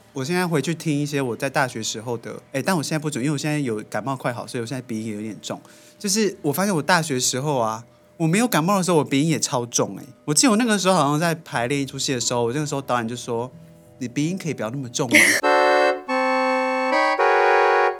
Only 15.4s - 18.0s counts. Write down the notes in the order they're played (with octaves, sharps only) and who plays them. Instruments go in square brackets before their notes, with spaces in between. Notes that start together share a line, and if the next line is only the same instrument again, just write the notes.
[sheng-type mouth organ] D4 F#4 A4 C5 E6 G6
C4 A5 C#6
D#4 C#5 G5 B5 C#6
F#4 G#4 A#4 B4 C#5 G5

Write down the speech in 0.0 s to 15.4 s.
我现在回去听一些我在大学时候的，哎、但我现在不准，因为我现在有感冒快好，所以我现在鼻音也有点重。就是我发现我大学时候啊，我没有感冒的时候，我鼻音也超重。哎，我记得我那个时候好像在排练一出戏的时候，我那个时候导演就说：“你鼻音可以不要那么重吗？”